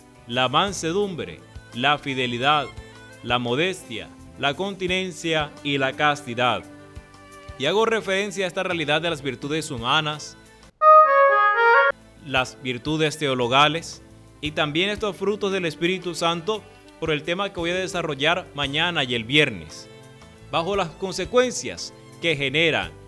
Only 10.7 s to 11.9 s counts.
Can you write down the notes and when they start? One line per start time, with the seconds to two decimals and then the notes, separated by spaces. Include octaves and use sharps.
10.82 D#5
11.07 C#5
11.31 G#4
11.56 A#4
11.74 C#5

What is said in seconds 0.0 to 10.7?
la mansedumbre, la fidelidad, la modestia, la continencia y la castidad. Y hago referencia a esta realidad de las virtudes humanas,